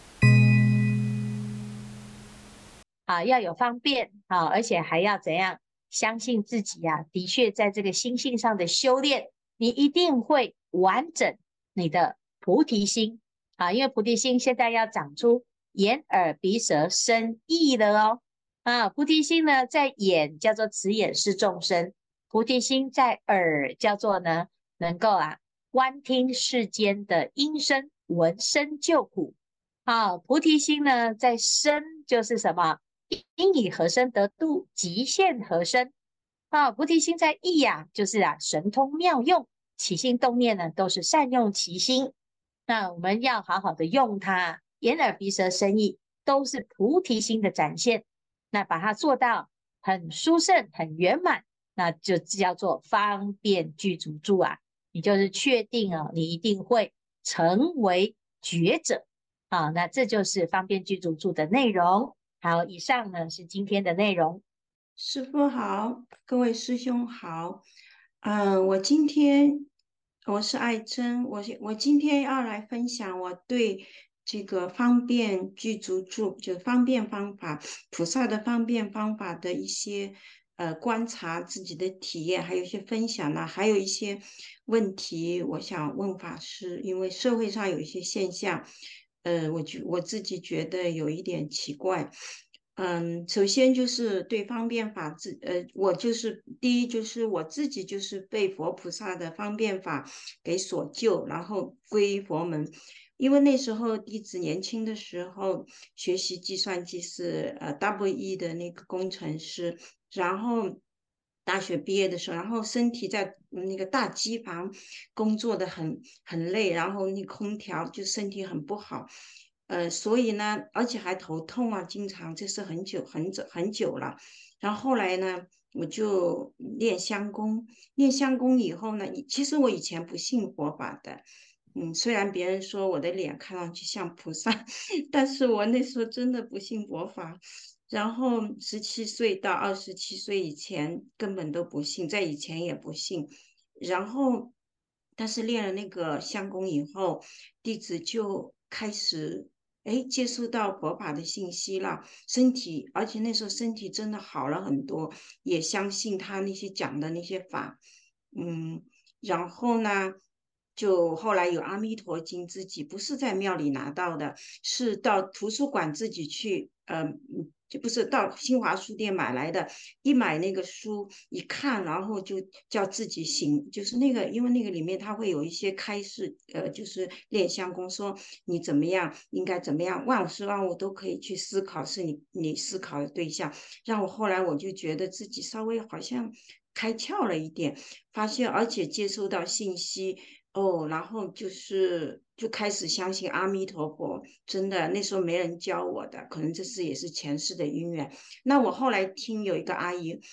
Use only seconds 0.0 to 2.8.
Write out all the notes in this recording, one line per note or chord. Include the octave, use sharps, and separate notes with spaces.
B2 G#3 B6 D#7